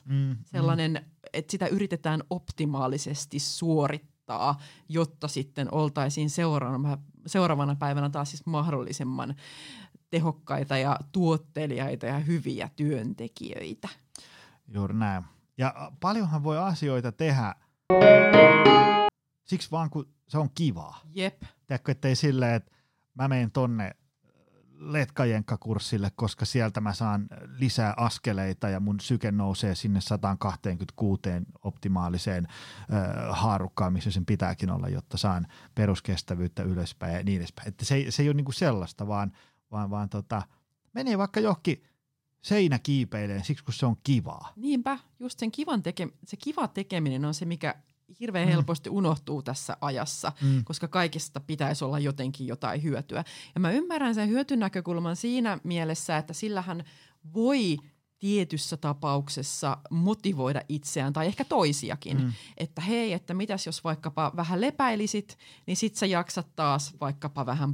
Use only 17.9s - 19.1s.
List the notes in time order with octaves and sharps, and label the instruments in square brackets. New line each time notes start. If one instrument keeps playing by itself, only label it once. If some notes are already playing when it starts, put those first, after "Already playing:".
Already playing: [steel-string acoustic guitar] F#3 [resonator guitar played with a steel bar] F#4
[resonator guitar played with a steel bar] G#3
[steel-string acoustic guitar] D#3 [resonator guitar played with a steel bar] G#3
[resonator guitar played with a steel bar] G#4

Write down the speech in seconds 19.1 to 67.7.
siksi vaan, kun se on kivaa. Jep. Tiedätkö, ettei silleen, että mä menen tonne letkajenkkakurssille, koska sieltä mä saan lisää askeleita ja mun syke nousee sinne 126 optimaaliseen äh, haarukkaan, missä sen pitääkin olla, jotta saan peruskestävyyttä ylöspäin ja niin edespäin. Että se, se ei ole niinku sellaista, vaan, vaan, vaan tota, menee vaikka johonkin seinäkiipeileen siksi, kun se on kivaa. Niinpä, just sen kivan teke- se kiva tekeminen on se, mikä hirveän helposti unohtuu tässä ajassa, mm. koska kaikista pitäisi olla jotenkin jotain hyötyä. Ja mä ymmärrän sen hyötynäkökulman siinä mielessä, että sillähän voi tietyssä tapauksessa motivoida itseään tai ehkä toisiakin. Mm. Että hei, että mitäs jos vaikkapa vähän lepäilisit, niin sit sä jaksat taas vaikkapa vähän